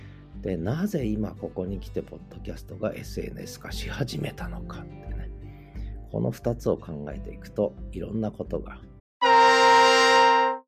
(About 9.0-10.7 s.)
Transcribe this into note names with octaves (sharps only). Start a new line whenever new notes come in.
C4 A#4 C5 A#5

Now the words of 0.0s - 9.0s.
で、なぜ今ここに来てポッドキャストが SNS 化し始めたのかってね。この二つを考えていくといろんなことが